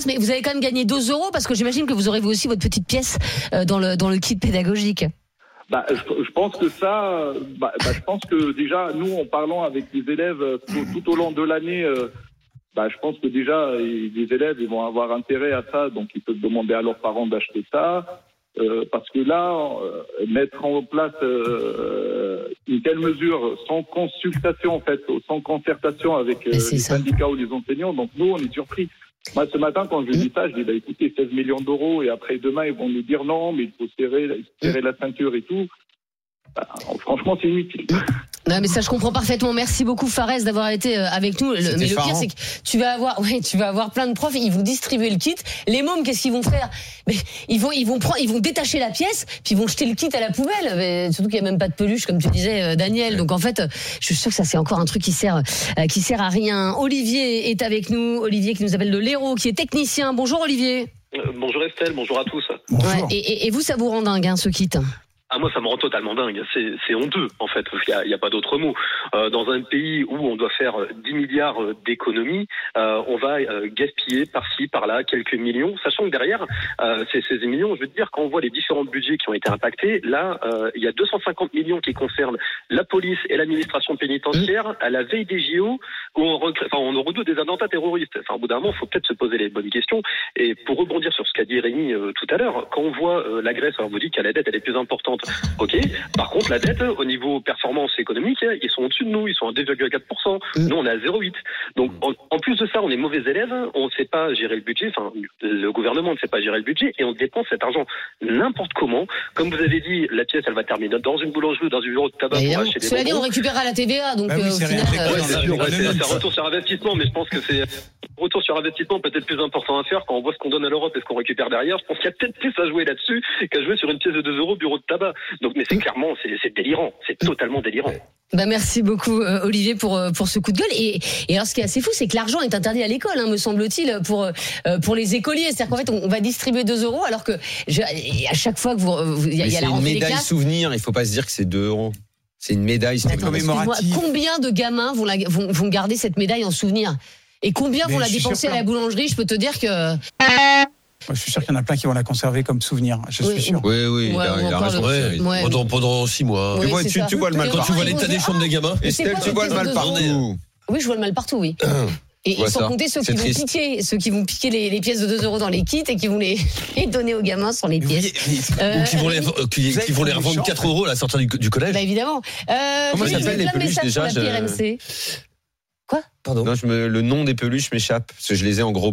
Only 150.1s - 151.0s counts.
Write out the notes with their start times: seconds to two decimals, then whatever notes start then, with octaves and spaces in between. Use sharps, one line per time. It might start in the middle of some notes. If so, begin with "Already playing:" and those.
150.20 C4
150.29 B3
150.37 C#4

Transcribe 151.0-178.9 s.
je suis sûr qu'il y en a plein qui vont la conserver comme souvenir. Je Oui. suis sûr. Oui, oui, il Ouais, a, ou il a raison. Ouais, Ouais. pendant, pendant six mois. Oui, Tu vois, tu- vois le mal Quand tu vois l'état des chambres des gamins. Estelle, tu vois le mal partout. Oui, je vois le mal partout, oui. Et, et sans ça. compter ceux qui vont piquer, ceux qui vont piquer les, les pièces de 2 euros dans les kits et qui vont les, les donner aux gamins sans les pièces. oui, Euh, Ou qui vont les, euh, qui, vont les revendre chiant, 4 euros à la sortie du, du collège. Bah évidemment. Euh, Comment j'ai ça eu s'appelle, plein les de peluches, déjà, la je- PRMC. Pardon? Non, je me, le nom des peluches m'échappe parce que je les ai en gros